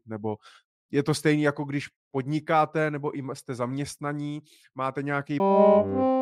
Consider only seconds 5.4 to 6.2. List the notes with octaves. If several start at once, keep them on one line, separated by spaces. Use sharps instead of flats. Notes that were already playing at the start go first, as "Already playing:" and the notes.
Already playing: G3
G#3
G2
C4